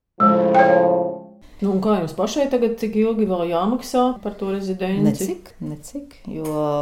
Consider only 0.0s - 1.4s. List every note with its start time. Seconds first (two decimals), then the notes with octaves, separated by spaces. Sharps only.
0.20 A2 C#3 F3 G#3
0.55 C#5 G5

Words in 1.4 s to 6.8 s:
Nu, kā jums pašai tagad, cik ilgi vēl jāmaksā par to rezidenci? Necik, necik, jo